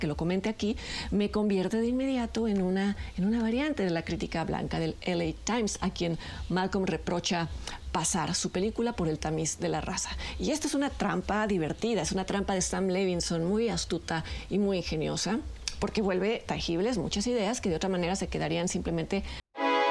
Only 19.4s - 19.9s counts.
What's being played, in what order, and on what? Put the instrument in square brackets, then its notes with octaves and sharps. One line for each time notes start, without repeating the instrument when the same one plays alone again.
[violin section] C#4 E4 G#4 B4